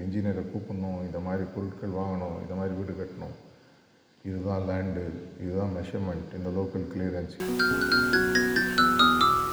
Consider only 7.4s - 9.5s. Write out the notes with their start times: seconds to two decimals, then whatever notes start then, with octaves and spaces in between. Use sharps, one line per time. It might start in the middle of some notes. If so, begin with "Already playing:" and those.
Already playing: F#3
7.48 B3
7.59 F6 G6
7.71 C#2
7.81 F#6
7.92 B2 F6 G6
8.13 F#3 F#6 G#6
8.35 B3 G#6 A#6
8.56 F#3 G6 A6
8.78 E2 E6 F#6
8.99 E2 D#6 F6
9.21 B2 D6 E6